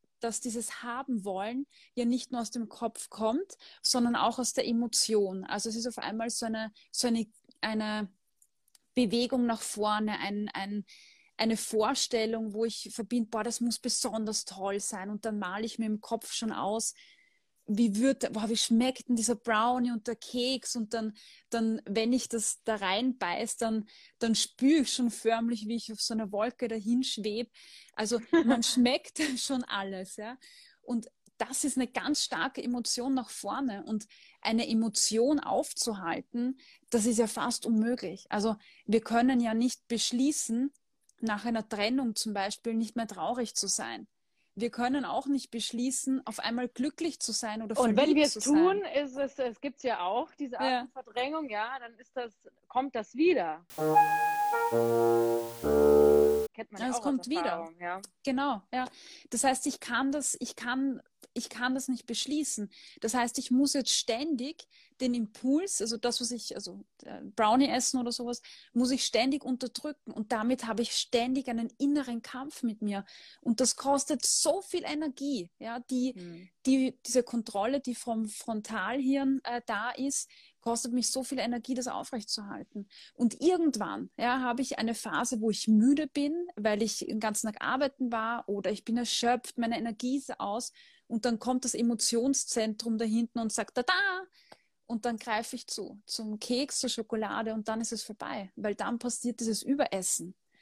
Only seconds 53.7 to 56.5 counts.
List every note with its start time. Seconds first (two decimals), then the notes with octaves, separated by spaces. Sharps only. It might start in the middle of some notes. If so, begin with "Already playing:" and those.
53.78 D#3
53.94 G#5
54.53 A#4
54.73 A#2
55.64 D2